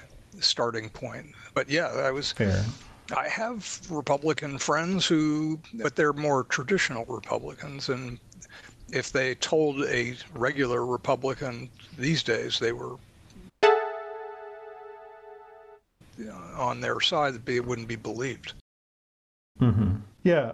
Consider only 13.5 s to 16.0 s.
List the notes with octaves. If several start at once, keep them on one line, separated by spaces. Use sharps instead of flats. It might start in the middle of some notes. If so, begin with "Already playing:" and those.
G#4 A4 E5 F#5 A5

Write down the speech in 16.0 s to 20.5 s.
on their side, that it wouldn't be believed. hmm Yeah.